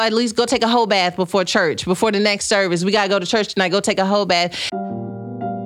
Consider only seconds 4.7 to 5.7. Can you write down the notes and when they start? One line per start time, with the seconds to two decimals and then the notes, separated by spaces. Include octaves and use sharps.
4.72 G3 F5
4.90 A#2
5.07 A#2
5.23 B3
5.41 G3 F5